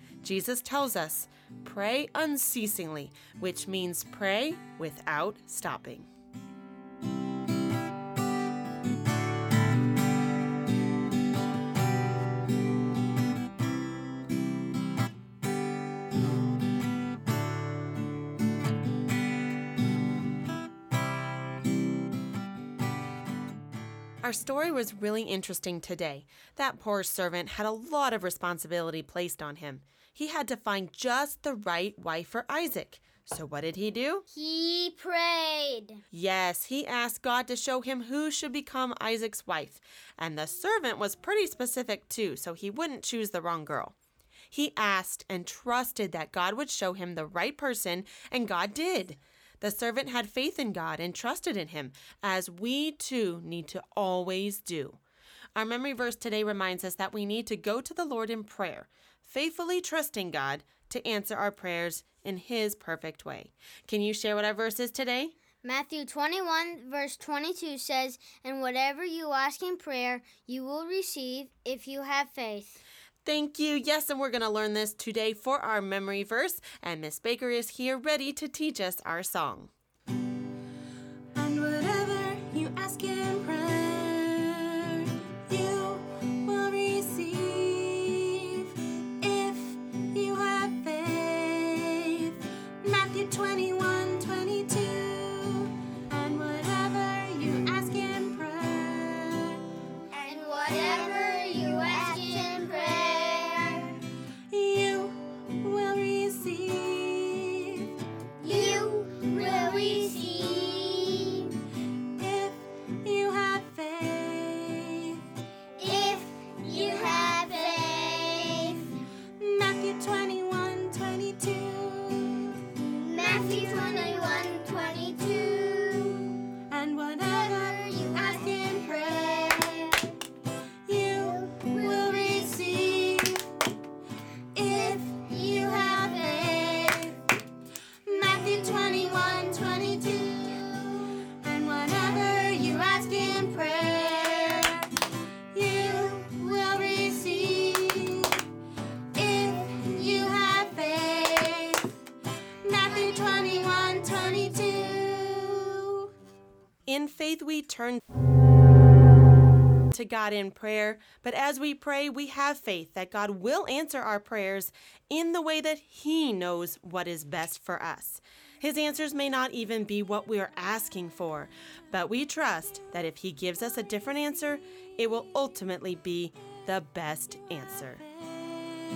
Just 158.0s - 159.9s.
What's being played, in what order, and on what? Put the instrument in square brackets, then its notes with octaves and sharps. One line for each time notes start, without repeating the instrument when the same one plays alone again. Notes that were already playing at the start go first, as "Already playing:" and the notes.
[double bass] E2 C3